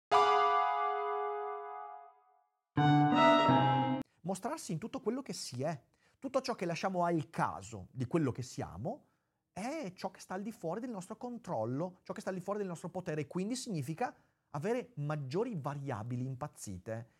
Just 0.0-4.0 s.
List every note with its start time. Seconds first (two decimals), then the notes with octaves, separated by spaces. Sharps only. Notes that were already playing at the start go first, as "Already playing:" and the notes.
0.12 G#4 F5 F#5 B5 D6
2.77 D3 F#5
3.12 B3 D4 E5 A#5
3.48 C3 C4 D#4 G#5